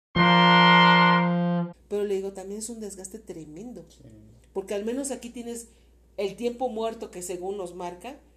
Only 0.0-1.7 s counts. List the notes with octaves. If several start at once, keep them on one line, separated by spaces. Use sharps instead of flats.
F3 D4 A#4 C6